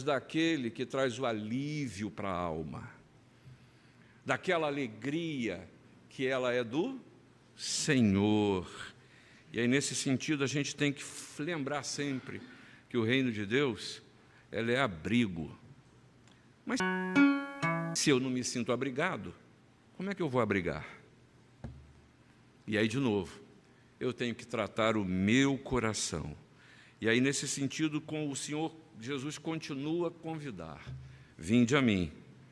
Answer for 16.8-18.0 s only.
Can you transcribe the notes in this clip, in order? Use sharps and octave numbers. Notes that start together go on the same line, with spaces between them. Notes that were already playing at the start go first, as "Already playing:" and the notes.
Already playing: F#3
C#4
E3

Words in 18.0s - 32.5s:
se eu não me sinto abrigado, como é que eu vou abrigar? E aí, de novo, eu tenho que tratar o meu coração. E aí, nesse sentido, com o Senhor Jesus continua a convidar: vinde a mim.